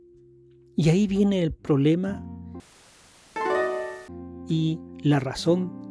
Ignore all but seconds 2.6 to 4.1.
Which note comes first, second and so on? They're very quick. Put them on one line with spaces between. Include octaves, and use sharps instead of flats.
A4 C6 F#4 D5 D#5